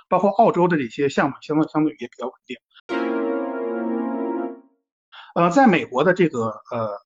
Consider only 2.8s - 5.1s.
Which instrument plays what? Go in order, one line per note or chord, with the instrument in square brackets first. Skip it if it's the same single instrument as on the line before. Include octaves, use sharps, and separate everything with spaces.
[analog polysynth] A#3 C4 C#4 E4 F4 A#4